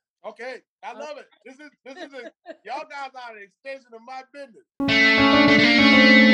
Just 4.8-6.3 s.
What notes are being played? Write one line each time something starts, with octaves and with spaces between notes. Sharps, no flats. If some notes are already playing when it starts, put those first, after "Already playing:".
Already playing: C#4
A3
C#4
D4
A3
A3
A#3
A3 C#4
C4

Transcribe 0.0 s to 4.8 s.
Okay. I love it. This is this is a, y'all guys are an extension of my business.